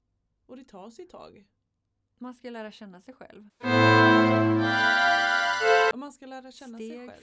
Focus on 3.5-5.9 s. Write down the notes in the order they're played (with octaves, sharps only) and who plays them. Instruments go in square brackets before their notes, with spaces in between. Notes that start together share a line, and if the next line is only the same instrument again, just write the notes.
[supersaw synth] A2 E4 [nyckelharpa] B3 C5
[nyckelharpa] D5 G5 [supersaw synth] F5 B5 F#6
[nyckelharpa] A4 C5